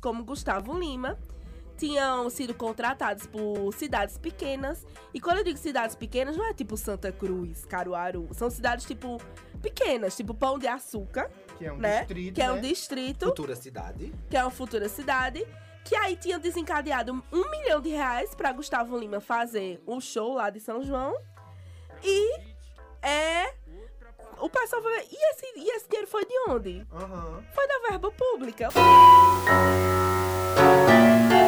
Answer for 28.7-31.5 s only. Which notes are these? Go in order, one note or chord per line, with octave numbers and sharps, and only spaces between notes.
F#2 F4 G4 B4
F#2 A#6
A#2 C#3 F#3 F#4 A4 C#5
A#2 D5 E5 G5
A3 F#4 F5 G#5